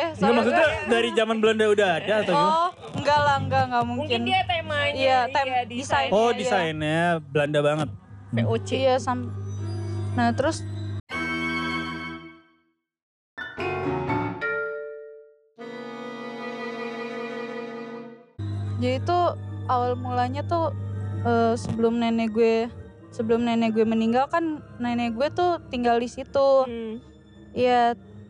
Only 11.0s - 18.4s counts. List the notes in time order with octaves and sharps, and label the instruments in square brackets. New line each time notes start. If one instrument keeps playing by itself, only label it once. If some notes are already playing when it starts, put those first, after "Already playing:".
[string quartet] E2 E4 C#6 G6
[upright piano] F#6 A6
F#1 A3 F4 F#4 D#7
E2 C#3 F#3
A1 D2 F3 F#3 A5 C#7
[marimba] A4 D5 F6 A#6
[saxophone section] C#3 E3 A#3 B3